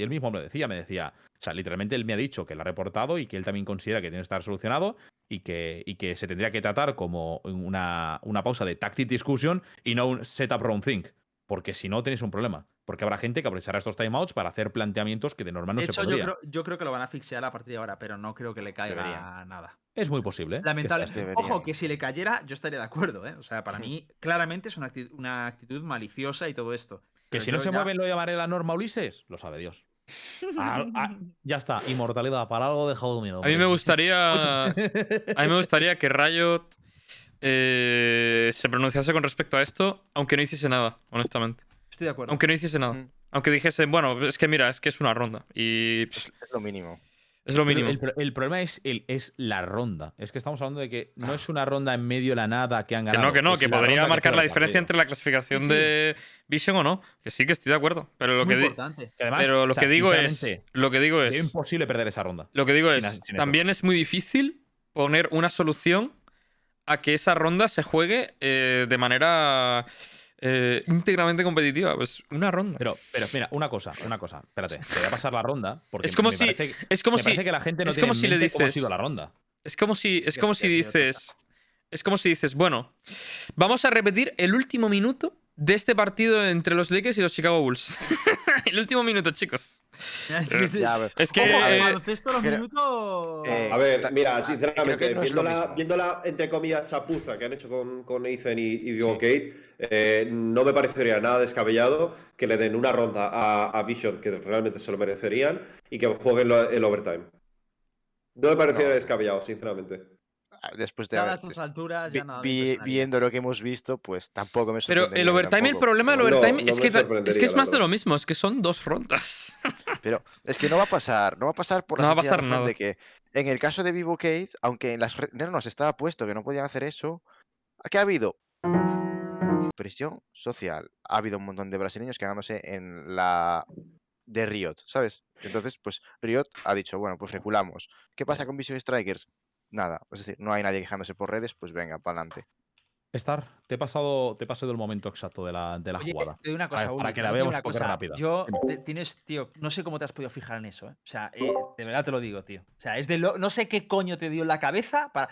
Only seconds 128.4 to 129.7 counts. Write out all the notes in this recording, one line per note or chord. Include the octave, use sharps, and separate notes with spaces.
F3
E3 F#3
F#3
D#3 F3